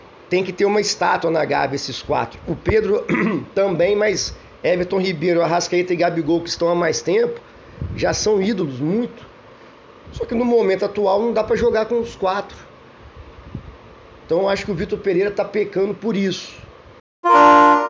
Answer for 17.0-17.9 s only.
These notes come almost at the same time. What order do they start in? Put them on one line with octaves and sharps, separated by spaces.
F4 A#4 D4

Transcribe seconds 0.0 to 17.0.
tem que ter uma estátua na Gávea, esses quatro. O Pedro também, mas Everton Ribeiro, Arrascaeta e Gabigol, que estão há mais tempo, já são ídolos muito. Só que no momento atual não dá para jogar com os quatro. Então eu acho que o Vitor Pereira está pecando por isso,